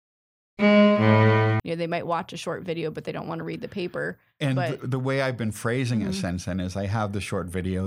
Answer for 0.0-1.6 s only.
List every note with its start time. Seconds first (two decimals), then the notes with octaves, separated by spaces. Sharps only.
0.60 G#3
1.00 A2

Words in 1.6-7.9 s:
You know, they might watch a short video, but they don't want to read the paper. And But- the, the way I've been phrasing it Mhm. since then is I have the short video.